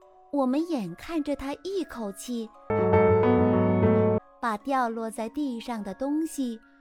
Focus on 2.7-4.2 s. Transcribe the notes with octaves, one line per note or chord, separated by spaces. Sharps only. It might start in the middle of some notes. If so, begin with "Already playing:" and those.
Already playing: G#2 A4
F#3
G#2 A4
G#2
F#3 B3
G#2
F#3
F#3
G#2 A3